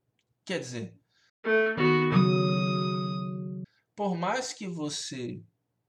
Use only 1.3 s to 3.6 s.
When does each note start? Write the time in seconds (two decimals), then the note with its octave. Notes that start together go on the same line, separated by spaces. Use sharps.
1.44 A3
1.77 D#3 B3 F#4
2.12 C#3 F#3 D#6